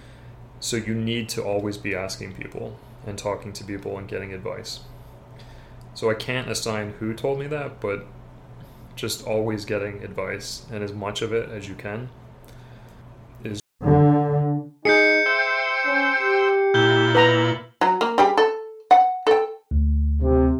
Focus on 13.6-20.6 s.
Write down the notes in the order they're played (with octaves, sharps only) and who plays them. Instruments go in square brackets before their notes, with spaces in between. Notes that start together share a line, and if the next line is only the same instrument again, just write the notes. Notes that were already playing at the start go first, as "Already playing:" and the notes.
[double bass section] D3
[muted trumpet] D#4 [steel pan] G#4 [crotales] G6 C7 C#7
[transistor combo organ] C5 G5 E6 [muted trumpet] E5
[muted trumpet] C#4
G4
[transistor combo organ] A#2 E4 [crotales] G6 G7
[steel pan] B4 A#5 [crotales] F#7
[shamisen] F#3
A#3
G3 G4 G#4
A4
F#5
A4 G5
[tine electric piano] D2
[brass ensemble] C3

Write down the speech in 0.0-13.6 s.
So you need to always be asking people and talking to people and getting advice. So I can't assign who told me that, but just always getting advice and as much of it as you can has